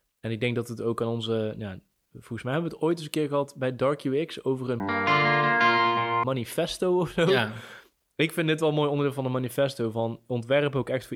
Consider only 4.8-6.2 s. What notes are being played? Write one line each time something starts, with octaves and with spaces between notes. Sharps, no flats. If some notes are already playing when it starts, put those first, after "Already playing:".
Already playing: G2
A#3
D3 F4
A#3
A#3
A#2 F4
A#2
A#2